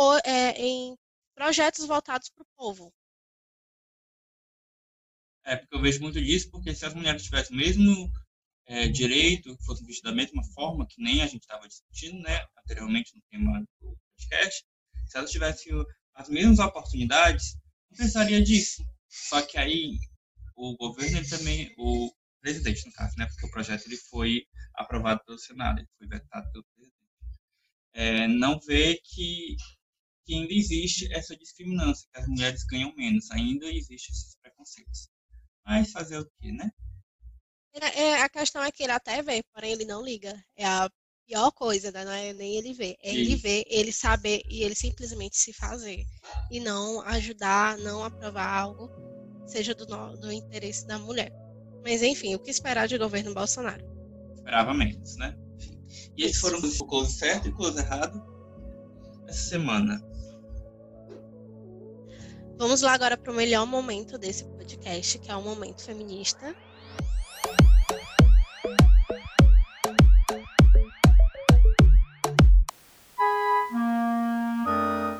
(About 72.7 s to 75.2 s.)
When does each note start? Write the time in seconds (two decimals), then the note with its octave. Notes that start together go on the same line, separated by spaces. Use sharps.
73.19 G#4 G#5 B5
73.72 A#3
74.65 F2 A3 D4 A#4 D5 D#6